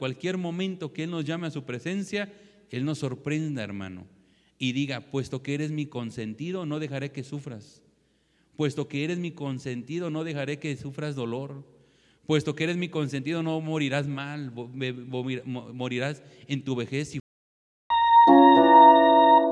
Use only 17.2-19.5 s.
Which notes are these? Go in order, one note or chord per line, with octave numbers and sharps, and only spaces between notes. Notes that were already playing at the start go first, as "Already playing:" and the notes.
A#5
C#4 F4
E4 B4 D5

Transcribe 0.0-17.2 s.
cualquier momento que Él nos llame a su presencia, Él nos sorprenda, hermano, y diga, puesto que eres mi consentido, no dejaré que sufras. Puesto que eres mi consentido, no dejaré que sufras dolor. Puesto que eres mi consentido, no morirás mal, morirás en tu vejez y